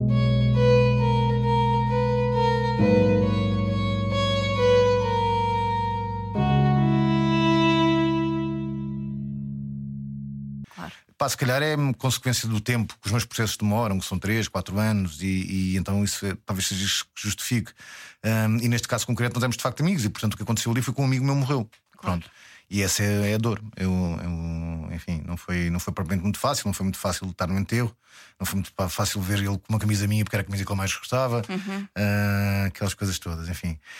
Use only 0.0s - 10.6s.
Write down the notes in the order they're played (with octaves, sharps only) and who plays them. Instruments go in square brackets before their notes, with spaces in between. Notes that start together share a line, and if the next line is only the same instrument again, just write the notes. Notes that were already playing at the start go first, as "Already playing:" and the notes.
Already playing: [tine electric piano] B1 B2 G#3
[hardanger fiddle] C#5
B4
A#4
A#4
B4
A#4
[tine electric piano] A#1 G#2 F#3 A#3 [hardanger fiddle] B4
[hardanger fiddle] C#5
C#5
C#5
B4
A#4
[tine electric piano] C#2 C#3 G#3 [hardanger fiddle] F#4
[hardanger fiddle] E4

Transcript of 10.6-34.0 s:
Claro. Pá, se calhar é consequência do tempo que os meus processos demoram, que são 3, 4 anos, e, e então isso é- talvez seja isso que justifique. Ahm, e neste caso concreto, nós éramos de facto amigos, e portanto o que aconteceu ali foi que um amigo meu morreu. Pronto. E essa é, é a dor. Eu, eu, enfim, não foi, não foi propriamente muito fácil, não foi muito fácil estar no enterro, não foi muito pá, fácil ver ele com uma camisa minha, porque era a camisa que ele mais gostava, Ah, aquelas coisas todas, enfim.